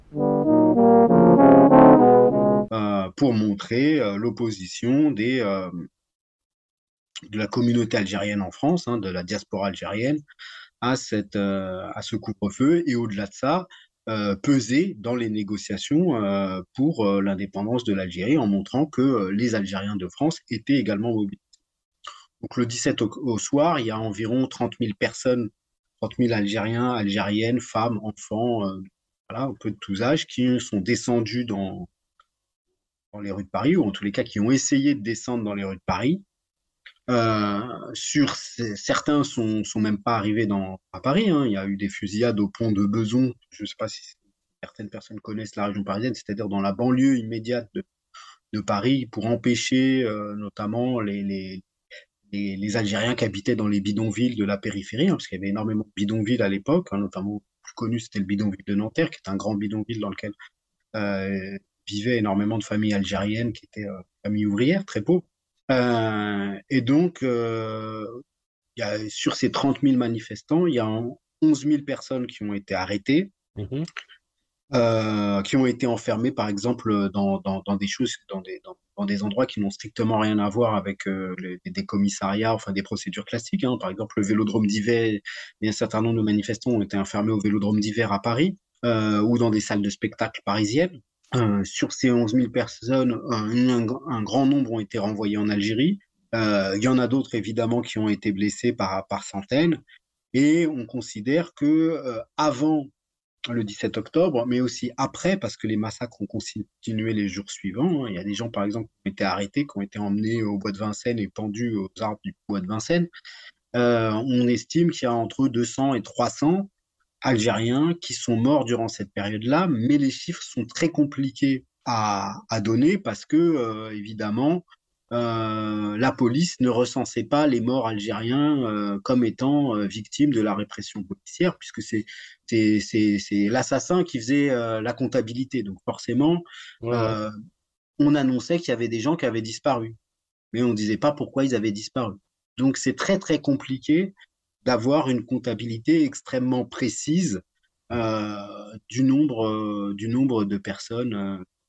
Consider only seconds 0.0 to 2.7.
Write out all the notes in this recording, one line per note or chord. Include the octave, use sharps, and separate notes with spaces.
D3 G3 B3
A#2 F#3 A#3 D#4
A#2 G3 A#3
D2 C#3 F3 A#3
C3 F3 G#3 C#4
D3 F#3 A3 C4 D#4
B2 G#3 B3
C#2 B2 G#3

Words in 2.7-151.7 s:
pour montrer l'opposition des de la communauté algérienne en France, hein, de la diaspora algérienne, à cette à ce couvre-feu. Et au-delà de ça, euh, peser dans les négociations euh, pour euh, l'indépendance de l'Algérie en montrant que les Algériens de France étaient également mobilisés. Donc le 17 au, soir, il y a environ 30 000 personnes, 30 000 Algériens, Algériennes, femmes, enfants, voilà, un peu de tous âges, qui sont descendus dans, dans les rues de Paris, ou en tous les cas qui ont essayé de descendre dans les rues de Paris, euh, sur certains sont sont même pas arrivés dans à Paris. Hein. Il y a eu des fusillades au pont de Beson. Je ne sais pas si certaines personnes connaissent la région parisienne, c'est-à-dire dans la banlieue immédiate de, Paris, pour empêcher euh, notamment les, Algériens qui habitaient dans les bidonvilles de la périphérie, hein, parce qu'il y avait énormément de bidonvilles à l'époque, hein, notamment le plus connu c'était le bidonville de Nanterre, qui est un grand bidonville dans lequel euh, vivaient énormément de familles algériennes qui étaient familles ouvrières, très pauvres. Euh, et donc, euh, il y a, sur ces 30 000 manifestants, il y a 11 000 personnes qui ont été arrêtées, mhm. euh, qui ont été enfermées, par exemple, dans, dans, dans des choses, dans des, dans, dans des endroits qui n'ont strictement rien à voir avec euh, les, des commissariats, enfin des procédures classiques. Hein. Par exemple, le Vélodrome d'hiver, un certain nombre de manifestants ont été enfermés au Vélodrome d'hiver à Paris euh, ou dans des salles de spectacle parisiennes. Euh, sur ces 11 000 personnes, un, grand nombre ont été renvoyés en Algérie. Euh, il y en a d'autres évidemment qui ont été blessés par, centaines. Et on considère que euh, avant le 17 octobre, mais aussi après, parce que les massacres ont continué les jours suivants. Hein. Il y a des gens, par exemple, qui ont été arrêtés, qui ont été emmenés au bois de Vincennes et pendus aux arbres du bois de Vincennes. On estime qu'il y a entre 200 et 300 algériens qui sont morts durant cette période-là, mais les chiffres sont très compliqués à, à donner parce que, euh, évidemment, euh, la police ne recensait pas les morts algériens euh, comme étant euh, victimes de la répression policière, puisque c'est c'est c'est l'assassin qui faisait euh, la comptabilité. Donc forcément, on annonçait qu'il y avait des gens qui avaient disparu, mais on disait pas pourquoi ils avaient disparu. Donc c'est très très compliqué d'avoir une comptabilité extrêmement précise euh, du nombre euh, du nombre de personnes euh,